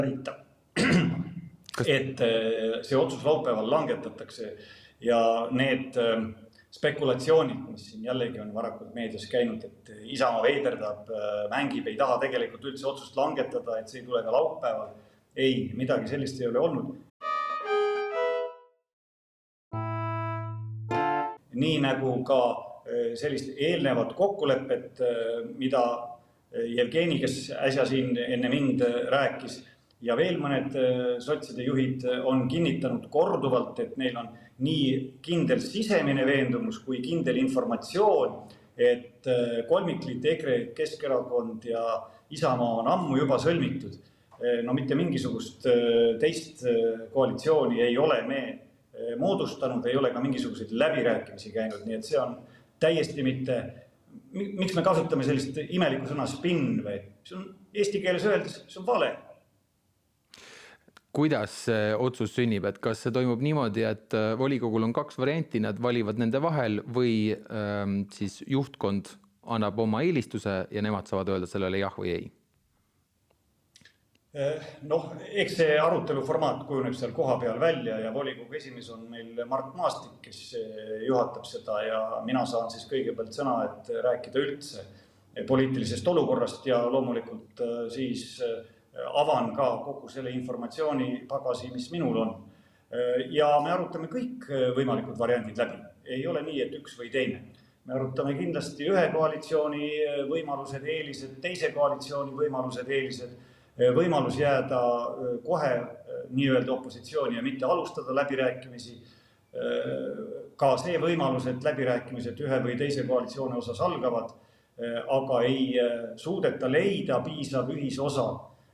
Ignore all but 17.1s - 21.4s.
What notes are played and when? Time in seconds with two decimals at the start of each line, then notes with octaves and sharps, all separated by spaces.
17.22 D5 D#5
17.63 G#4 G5
18.11 B4 E5
19.73 A2 E4
20.91 D3 F4 A4